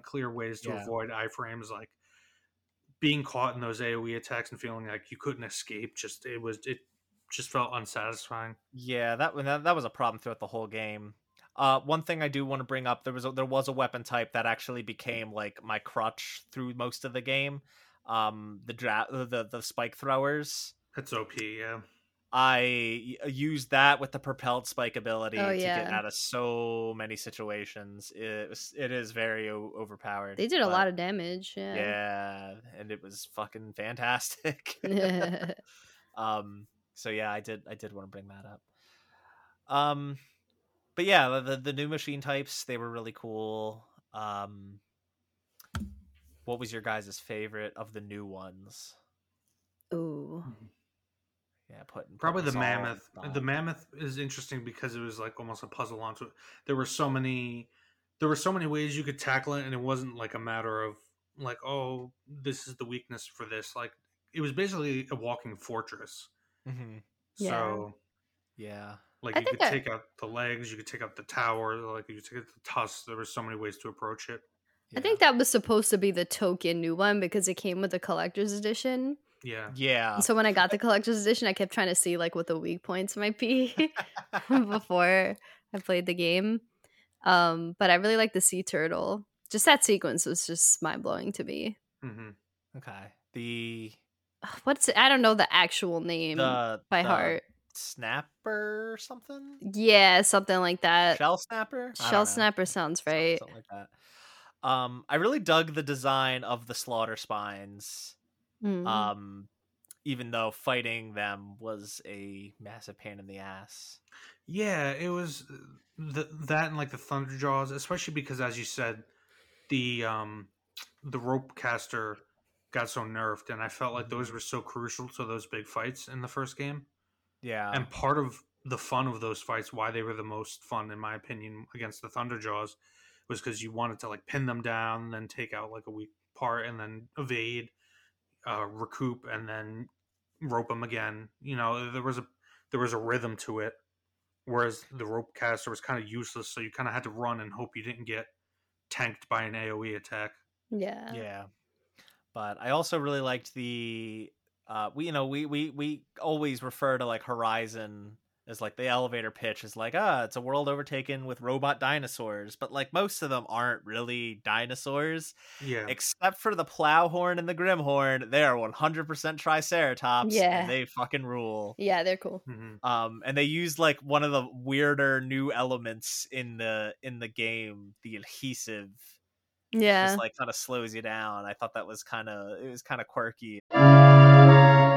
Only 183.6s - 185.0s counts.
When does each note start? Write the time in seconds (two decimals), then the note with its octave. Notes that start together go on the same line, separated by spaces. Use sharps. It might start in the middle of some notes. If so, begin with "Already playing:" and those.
183.74 C#3 E4 D5 F5
184.48 C#5 A#5